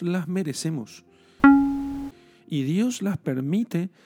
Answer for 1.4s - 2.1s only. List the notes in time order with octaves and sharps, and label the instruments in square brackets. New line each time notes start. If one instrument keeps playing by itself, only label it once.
[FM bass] C#4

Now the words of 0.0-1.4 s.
las merecemos.